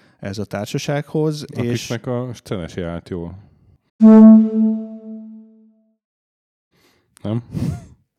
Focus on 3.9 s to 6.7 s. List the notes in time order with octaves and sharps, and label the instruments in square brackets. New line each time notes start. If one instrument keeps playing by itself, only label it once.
[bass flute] A3